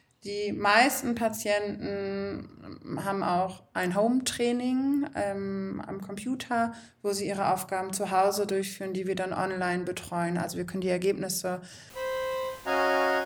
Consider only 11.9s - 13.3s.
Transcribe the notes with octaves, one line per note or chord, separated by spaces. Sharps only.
C5 B5
C#4 F#4 D#5 F5 G#5 A#5